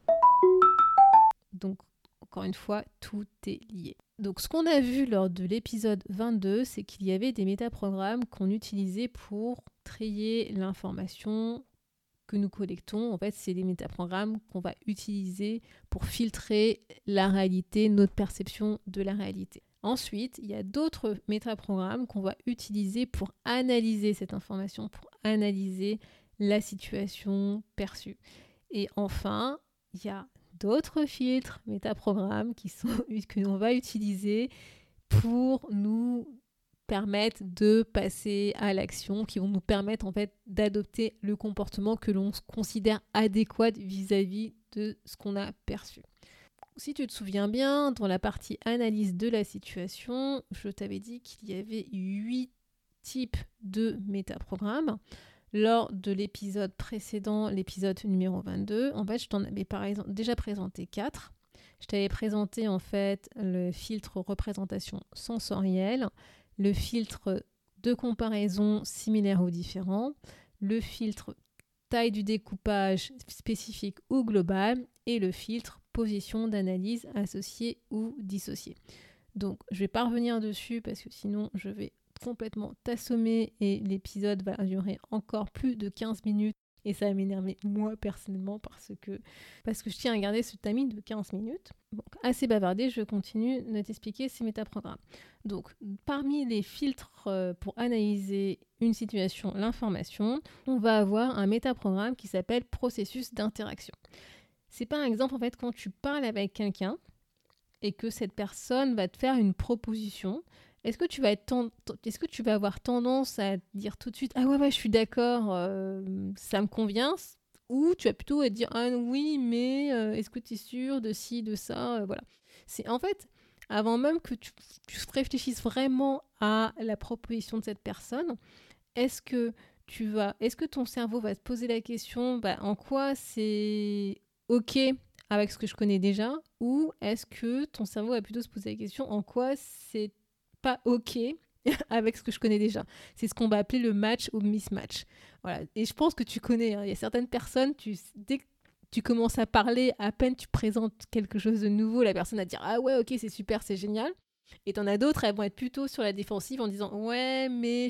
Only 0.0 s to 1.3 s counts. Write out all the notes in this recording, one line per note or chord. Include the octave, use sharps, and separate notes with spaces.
E5
B5
F#4
E6
E6
G5
A5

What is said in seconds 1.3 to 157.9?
Donc, encore une fois, tout est lié. Donc, ce qu'on a vu lors de l'épisode 22, c'est qu'il y avait des métaprogrammes qu'on utilisait pour trier l'information que nous collectons, en fait, c'est des métaprogrammes qu'on va utiliser pour filtrer la réalité, notre perception de la réalité. Ensuite, il y a d'autres métaprogrammes qu'on va utiliser pour analyser cette information, pour analyser la situation perçue. Et enfin, il y a d'autres filtres, métaprogrammes qui sont que l'on va utiliser pour nous permettent de passer à l'action, qui vont nous permettre en fait d'adopter le comportement que l'on considère adéquat vis-à-vis de ce qu'on a perçu. Si tu te souviens bien, dans la partie analyse de la situation, je t'avais dit qu'il y avait huit types de métaprogrammes. Lors de l'épisode précédent, l'épisode numéro 22, en fait, je t'en avais par exemple déjà présenté quatre. Je t'avais présenté en fait le filtre représentation sensorielle, le filtre de comparaison similaire ou différent, le filtre taille du découpage spécifique ou global et le filtre position d'analyse associée ou dissociée. Donc je vais pas revenir dessus parce que sinon je vais complètement t'assommer et l'épisode va durer encore plus de 15 minutes et ça va m'énerver moi personnellement parce que, parce que je tiens à garder ce timing de 15 minutes. Assez bavardé, je continue de t'expliquer ces métaprogrammes. Donc, parmi les filtres euh, pour analyser une situation, l'information, on va avoir un métaprogramme qui s'appelle processus d'interaction. C'est par exemple en fait quand tu parles avec quelqu'un et que cette personne va te faire une proposition, est-ce que tu vas être est-ce que tu vas avoir tendance à dire tout de suite ah ouais ouais je suis d'accord euh, ça me convient ou tu vas plutôt dire ah oui mais euh, est-ce que tu es sûr de ci de ça euh, voilà. C'est en fait avant même que tu, réfléchisses vraiment à la proposition de cette personne est-ce que tu vas est-ce que ton cerveau va te poser la question bah, en quoi c'est ok avec ce que je connais déjà ou est-ce que ton cerveau va plutôt se poser la question en quoi c'est pas OK avec ce que je connais déjà. C'est ce qu'on va appeler le match ou mismatch. Voilà. Et je pense que tu connais. Hein. Il y a certaines personnes, tu, dès que tu commences à parler, à peine tu présentes quelque chose de nouveau, la personne va dire Ah ouais, ok, c'est super, c'est génial. Et t'en as d'autres, elles vont être plutôt sur la défensive en disant ouais, mais